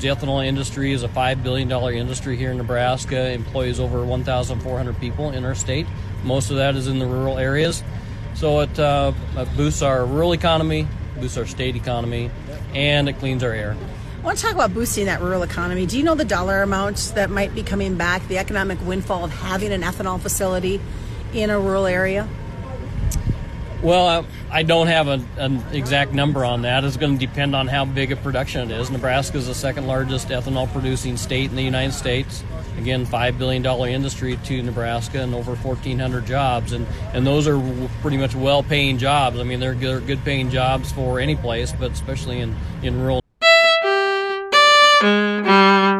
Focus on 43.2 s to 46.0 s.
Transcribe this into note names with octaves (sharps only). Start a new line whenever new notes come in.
E5
G4
D5
G#3
G3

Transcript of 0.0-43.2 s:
The ethanol industry is a $5 billion industry here in Nebraska, employs over 1,400 people in our state. Most of that is in the rural areas. So it, uh, it boosts our rural economy, boosts our state economy, and it cleans our air. I want to talk about boosting that rural economy. Do you know the dollar amounts that might be coming back, the economic windfall of having an ethanol facility in a rural area? Well, I don't have a, an exact number on that. It's going to depend on how big a production it is. Nebraska is the second largest ethanol producing state in the United States. Again, $5 billion industry to Nebraska and over 1,400 jobs. And, and those are pretty much well paying jobs. I mean, they're, they're good paying jobs for any place, but especially in, in rural